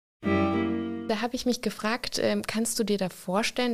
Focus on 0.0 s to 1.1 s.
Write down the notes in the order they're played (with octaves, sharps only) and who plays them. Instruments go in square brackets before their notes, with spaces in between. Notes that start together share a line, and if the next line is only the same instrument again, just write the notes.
[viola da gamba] F#2 G3 E4
A#3